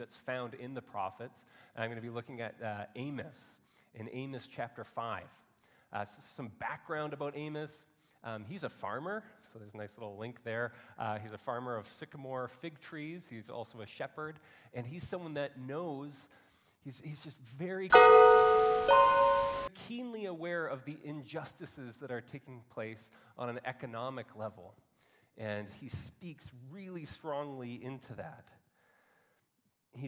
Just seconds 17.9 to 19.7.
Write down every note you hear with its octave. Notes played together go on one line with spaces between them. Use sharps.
A4 B4 F#5 A#5 D#6 F#6
C#5 A#5 C6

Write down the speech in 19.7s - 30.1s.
keenly aware of the injustices that are taking place on an economic level. And he speaks really strongly into that. He